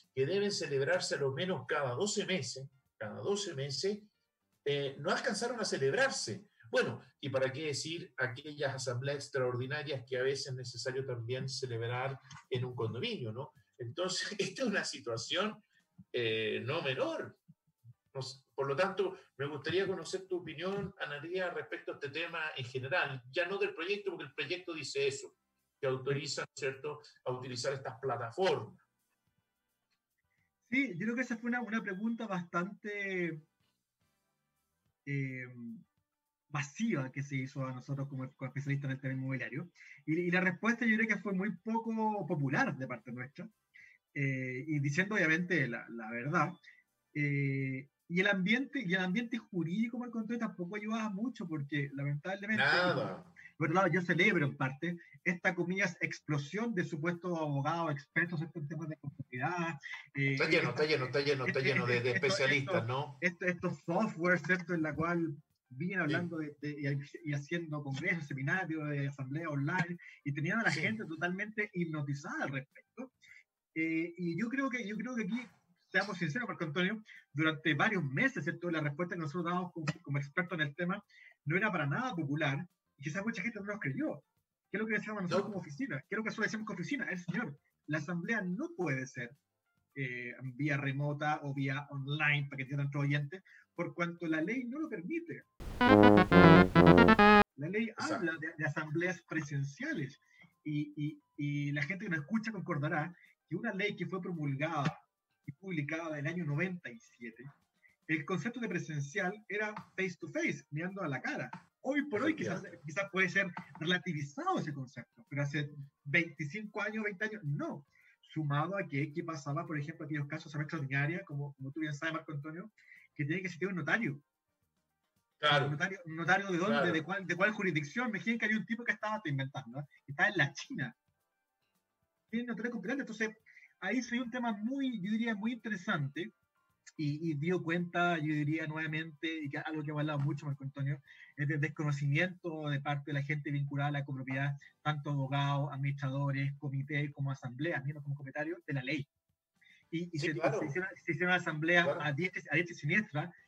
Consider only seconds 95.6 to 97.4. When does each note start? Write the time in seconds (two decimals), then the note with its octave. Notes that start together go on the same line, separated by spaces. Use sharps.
95.81 B3
95.88 G#2 C4
96.03 B3
96.17 F#3
96.32 F#2 F3
96.43 E3
96.56 F3
96.76 F2 E3
96.86 E3
96.98 A#3
97.08 A3
97.19 G#3